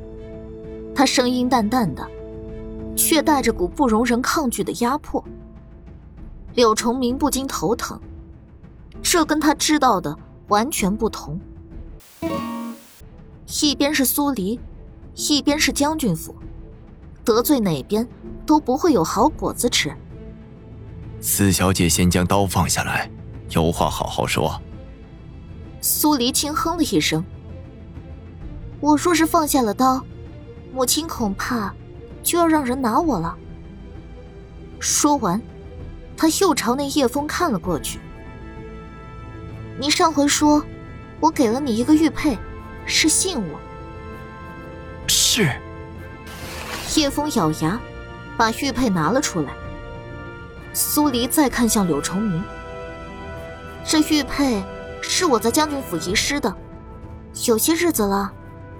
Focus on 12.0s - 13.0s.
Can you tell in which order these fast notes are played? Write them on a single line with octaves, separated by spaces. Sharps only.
E4 D#4 C#5 A#3 C#4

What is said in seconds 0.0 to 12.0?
他声音淡淡的，却带着股不容人抗拒的压迫。柳崇明不禁头疼，这跟他知道的完全不同。